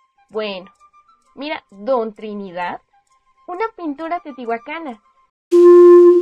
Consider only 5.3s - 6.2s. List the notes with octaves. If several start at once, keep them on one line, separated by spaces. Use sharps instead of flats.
F4